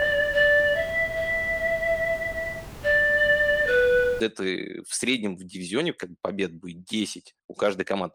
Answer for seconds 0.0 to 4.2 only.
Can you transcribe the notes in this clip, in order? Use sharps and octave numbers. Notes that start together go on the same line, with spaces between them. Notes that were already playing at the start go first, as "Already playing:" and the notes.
Already playing: D5
D5
E5
E5
D5
B4